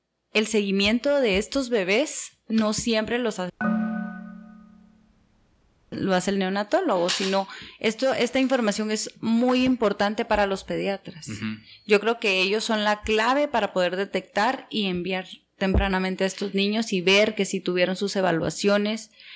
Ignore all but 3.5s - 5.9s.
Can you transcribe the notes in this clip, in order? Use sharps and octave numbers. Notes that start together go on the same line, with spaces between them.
F#3 A3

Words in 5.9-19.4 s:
hace el neonatólogo, sino esto, esta información es muy importante para los pediatras. Yo creo que ellos son la clave para poder detectar y enviar tempranamente a estos niños y ver que si tuvieron sus evaluaciones